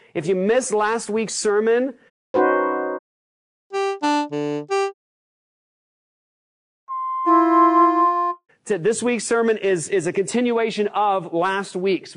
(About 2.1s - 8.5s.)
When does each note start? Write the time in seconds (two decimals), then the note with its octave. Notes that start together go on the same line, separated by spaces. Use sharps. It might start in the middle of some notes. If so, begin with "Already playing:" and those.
2.34 C#4 D#4 F#4 B4 C5
3.73 G4
4.03 D4
4.32 D3
4.70 G4
6.90 C6
7.26 E4 F4